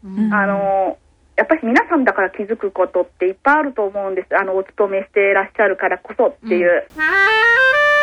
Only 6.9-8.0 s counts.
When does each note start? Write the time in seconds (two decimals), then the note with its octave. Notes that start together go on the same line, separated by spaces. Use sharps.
6.98 D#4
7.12 G4
7.27 A4
7.43 A#4
7.57 C5
7.73 D5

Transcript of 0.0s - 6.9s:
うん。うん、あのやっぱり皆さんだから気づくことっていっぱいあると思うんです。あの、お勤めしていらっしゃるからこそっていう。